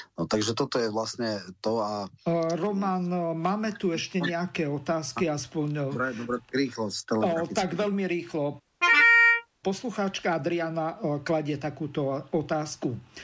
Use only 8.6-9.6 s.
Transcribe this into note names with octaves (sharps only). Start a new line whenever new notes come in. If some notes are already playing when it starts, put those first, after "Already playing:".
F4
A#4
D4
A#4